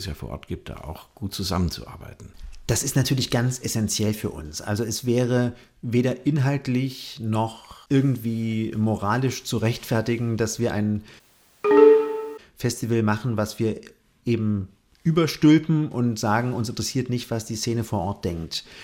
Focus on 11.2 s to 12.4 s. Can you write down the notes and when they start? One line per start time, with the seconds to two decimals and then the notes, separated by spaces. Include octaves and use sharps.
11.64 G#4
11.71 D4
11.77 A4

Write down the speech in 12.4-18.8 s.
Festival machen, was wir eben überstülpen und sagen, uns interessiert nicht, was die Szene vor Ort denkt.